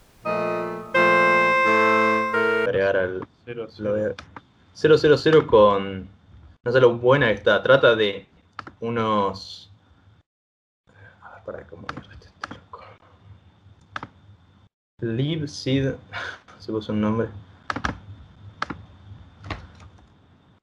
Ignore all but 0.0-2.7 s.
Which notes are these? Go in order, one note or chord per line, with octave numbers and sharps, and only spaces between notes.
A#2 F3 A3 D#5
A#2 F3 A3 C5
A2 A3
A2 A3 A#4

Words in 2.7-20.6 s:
agregar al, Cero, lo cero. veo. 000 con. No sé lo buena que está. Trata de unos. A ver, para cómo este loco. Live. Se puso un nombre.